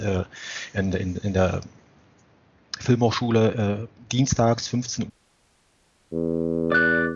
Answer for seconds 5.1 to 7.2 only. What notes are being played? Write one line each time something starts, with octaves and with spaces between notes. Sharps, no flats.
E2
D5 F#6